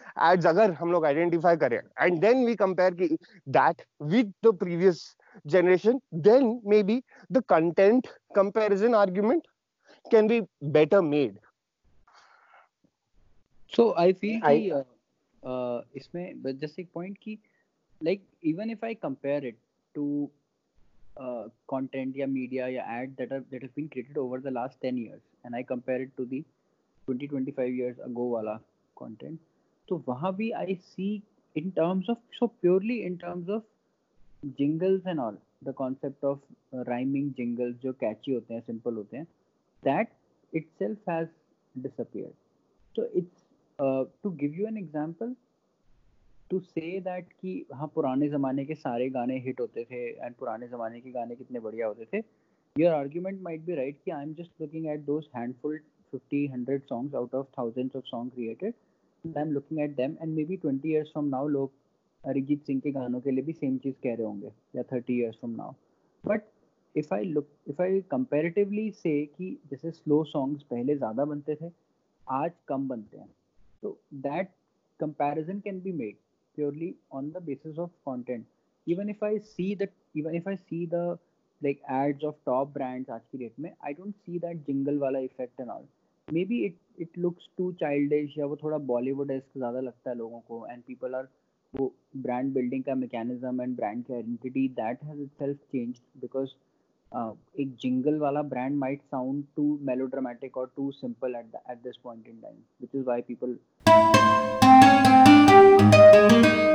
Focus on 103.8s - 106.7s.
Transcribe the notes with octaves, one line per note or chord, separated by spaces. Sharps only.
E4
C5
C4
C#4
C4
D4
G4
G#2
D#5
G#3
A#3
D#4